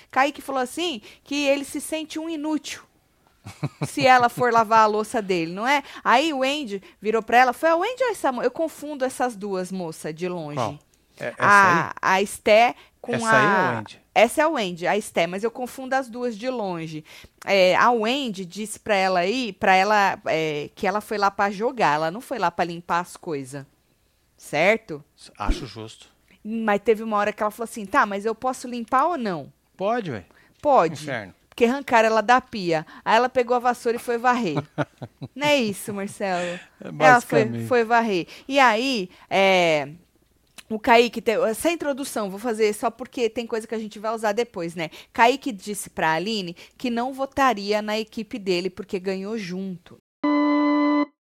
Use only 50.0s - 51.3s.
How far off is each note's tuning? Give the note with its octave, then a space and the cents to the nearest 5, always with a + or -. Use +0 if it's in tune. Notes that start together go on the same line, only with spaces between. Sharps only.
D4 +0 B5 +35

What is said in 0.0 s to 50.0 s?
Kaique falou assim, que ele se sente um inútil. se ela for lavar a louça dele, não é? Aí o Andy virou pra ela, foi a Wendy ou essa Eu confundo essas duas moças de longe. Qual? É, a, a Esté com Essa a. é a Wendy. Essa é a Wendy, a Esté, mas eu confundo as duas de longe. É, a Wendy disse pra ela aí, pra ela, é, que ela foi lá pra jogar, ela não foi lá pra limpar as coisas. Certo? Acho justo. Mas teve uma hora que ela falou assim: tá, mas eu posso limpar ou não? Pode, velho. Pode. Inferno. Porque arrancaram ela da pia. Aí ela pegou a vassoura e foi varrer. não é isso, Marcelo? É Ela foi, foi varrer. E aí, é, o Kaique, te- essa introdução, vou fazer só porque tem coisa que a gente vai usar depois, né? Kaique disse pra Aline que não votaria na equipe dele porque ganhou junto.